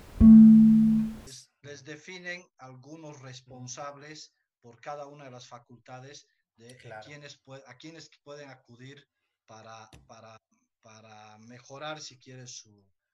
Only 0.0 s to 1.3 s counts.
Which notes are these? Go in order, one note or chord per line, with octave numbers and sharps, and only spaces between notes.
D#3 A3